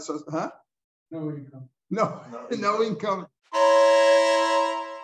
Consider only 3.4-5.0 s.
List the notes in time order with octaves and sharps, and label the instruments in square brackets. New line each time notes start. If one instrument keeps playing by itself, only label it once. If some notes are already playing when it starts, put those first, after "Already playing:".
[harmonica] E4 A#5 C6 [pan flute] C#5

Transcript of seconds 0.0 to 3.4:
So, huh? No income. No, no, no income.